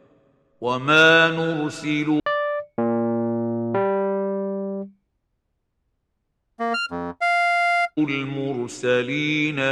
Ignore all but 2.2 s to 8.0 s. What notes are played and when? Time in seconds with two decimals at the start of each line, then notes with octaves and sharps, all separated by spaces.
2.26 D5
2.78 A#2
3.74 G3
6.59 A#3
6.74 F6
6.91 F2
7.21 F5